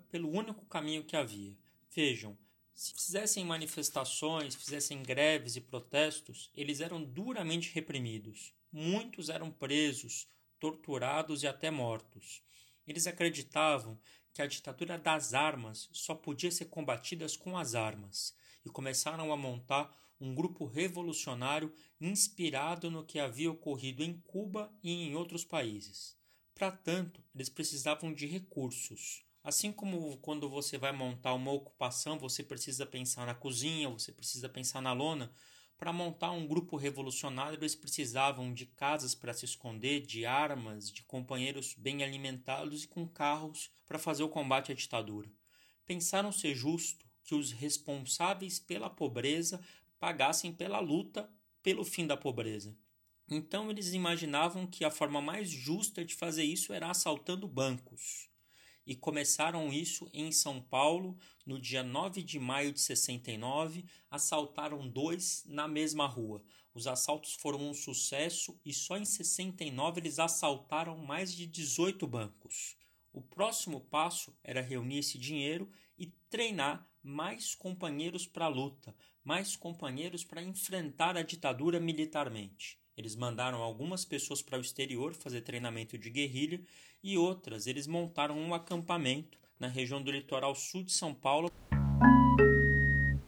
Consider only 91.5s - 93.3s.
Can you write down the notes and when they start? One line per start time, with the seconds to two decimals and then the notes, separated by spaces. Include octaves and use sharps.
91.72 C#2
92.01 A#3 C4 B5
92.39 G#4 A#6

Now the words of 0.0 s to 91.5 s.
pelo único caminho que havia. Vejam, se fizessem manifestações, fizessem greves e protestos, eles eram duramente reprimidos. Muitos eram presos, torturados e até mortos. Eles acreditavam que a ditadura das armas só podia ser combatida com as armas e começaram a montar um grupo revolucionário inspirado no que havia ocorrido em Cuba e em outros países. Para tanto, eles precisavam de recursos. Assim como quando você vai montar uma ocupação, você precisa pensar na cozinha, você precisa pensar na lona. Para montar um grupo revolucionário, eles precisavam de casas para se esconder, de armas, de companheiros bem alimentados e com carros para fazer o combate à ditadura. Pensaram ser justo que os responsáveis pela pobreza pagassem pela luta pelo fim da pobreza. Então eles imaginavam que a forma mais justa de fazer isso era assaltando bancos. E começaram isso em São Paulo, no dia 9 de maio de 69, assaltaram dois na mesma rua. Os assaltos foram um sucesso e só em 69 eles assaltaram mais de 18 bancos. O próximo passo era reunir esse dinheiro e treinar mais companheiros para a luta, mais companheiros para enfrentar a ditadura militarmente. Eles mandaram algumas pessoas para o exterior fazer treinamento de guerrilha e outras eles montaram um acampamento na região do litoral sul de São Paulo